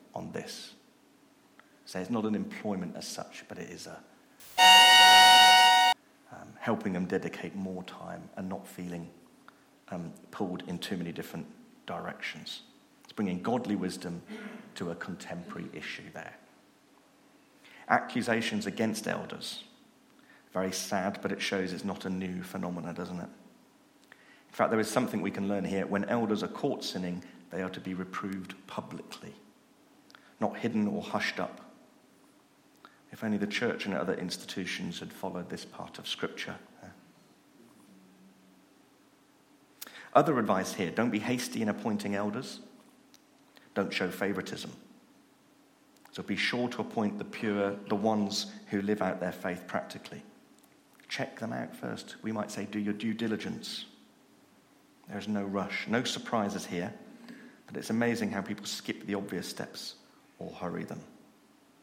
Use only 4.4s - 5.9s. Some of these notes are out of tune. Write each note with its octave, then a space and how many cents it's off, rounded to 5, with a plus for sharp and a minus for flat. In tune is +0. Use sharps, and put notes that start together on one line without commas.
F#5 +0 A#5 +10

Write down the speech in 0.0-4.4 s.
on this. So it's not an employment as such, but it is a,